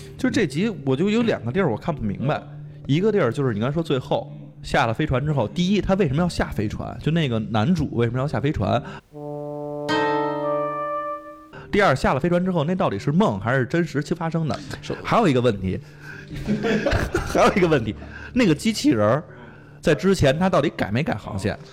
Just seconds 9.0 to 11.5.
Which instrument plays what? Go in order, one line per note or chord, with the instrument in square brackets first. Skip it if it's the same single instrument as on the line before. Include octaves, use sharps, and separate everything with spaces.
[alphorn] D3
[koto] D#4 C5 [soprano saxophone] A4
[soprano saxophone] D5